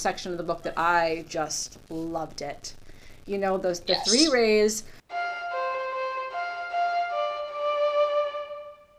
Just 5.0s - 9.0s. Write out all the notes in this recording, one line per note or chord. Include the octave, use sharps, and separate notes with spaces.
F5
C5
C5
F5
F5
D5
D5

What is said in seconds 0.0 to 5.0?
section of the book that I just loved it. You know, those the yes. three rays,